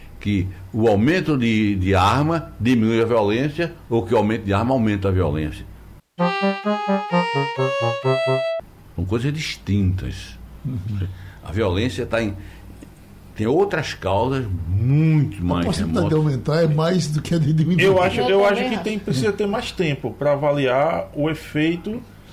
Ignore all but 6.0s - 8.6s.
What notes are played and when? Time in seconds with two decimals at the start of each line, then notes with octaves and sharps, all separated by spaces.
6.19 F3 G4
6.43 G3
6.66 G#3 G#4
6.89 G3
7.12 F3 A#4
7.35 C#3
7.58 C3 C#5
7.82 A#2
8.05 C3 E5
8.27 C3